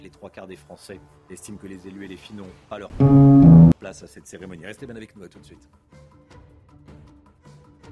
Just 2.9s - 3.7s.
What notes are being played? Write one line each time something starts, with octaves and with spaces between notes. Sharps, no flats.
C#3
E2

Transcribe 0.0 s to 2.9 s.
Les trois quarts des Français estiment que les élus et les filles n'ont pas leur